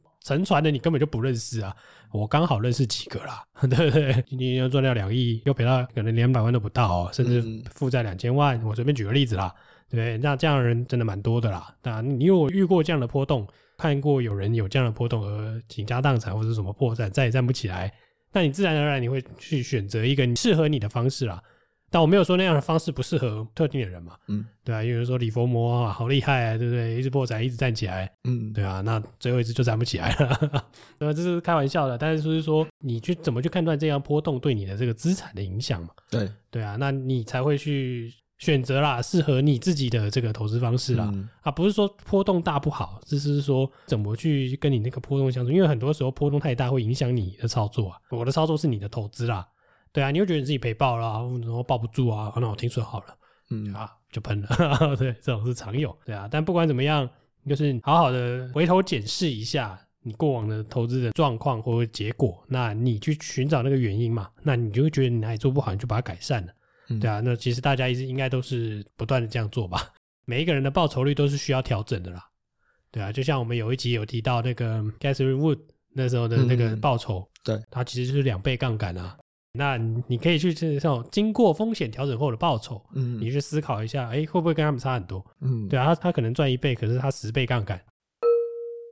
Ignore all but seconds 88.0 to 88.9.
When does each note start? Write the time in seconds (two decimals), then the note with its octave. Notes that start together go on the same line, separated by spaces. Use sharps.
88.23 A#4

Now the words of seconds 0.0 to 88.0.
沉船的你根本就不认识啊。我刚好认识几个啦， 对不对？今天要赚掉两亿，又赔到可能两百万都不到哦，甚至负债两千万。我随便举个例子啦，对不对？那这样的人真的蛮多的啦。那你有遇过这样的波动，看过有人有这样的波动而倾家荡产或者什么破产再也站不起来，那你自然而然你会去选择一个适合你的方式啦。但我没有说那样的方式不适合特定的人嘛，嗯，对啊，有人说李佛摩啊，好厉害啊，对不对？一直破产，一直站起来，嗯，对啊，那最后一次就站不起来了，那这是开玩笑的。但是就是说，你去怎么去判断这样波动对你的这个资产的影响嘛？对，对啊，那你才会去选择啦，适合你自己的这个投资方式啦。嗯、啊，不是说波动大不好，只是说怎么去跟你那个波动相处，因为很多时候波动太大会影响你的操作啊。我的操作是你的投资啦。对啊，你会觉得你自己赔爆了，然后抱不住啊，那我停损好了，嗯啊，就喷了。对，这种是常有。对啊，但不管怎么样，就是好好的回头检视一下你过往的投资的状况或者结果，那你去寻找那个原因嘛，那你就会觉得你哪里做不好，你就把它改善了。嗯、对啊，那其实大家一直应该都是不断的这样做吧。每一个人的报酬率都是需要调整的啦。对啊，就像我们有一集有提到那个 Catherine Wood 那时候的那个报酬，嗯、对，它其实就是两倍杠杆啊。那你可以去这种经过风险调整后的报酬，嗯，你去思考一下，哎，会不会跟他们差很多？嗯，对啊，他他可能赚一倍，可是他十倍杠杆，